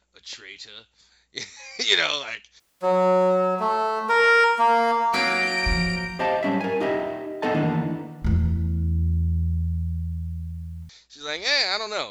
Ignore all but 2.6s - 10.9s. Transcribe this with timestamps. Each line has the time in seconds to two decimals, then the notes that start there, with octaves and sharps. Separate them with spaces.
2.83 F#3
3.60 A3
4.09 A#4
4.59 A#3
5.13 F#3 A#3 B4 A#5 G6 D7
5.66 F3
6.19 G4 C5 D#5 F5 A5
6.43 G3 C#4 E5
6.61 A#4 G#5
6.80 D#4 G4 D#5 E5
7.42 B3 D#4 G#4 A4 D#5 A5
7.54 D#3 E3 A#3 B3 D4
8.24 E2 A3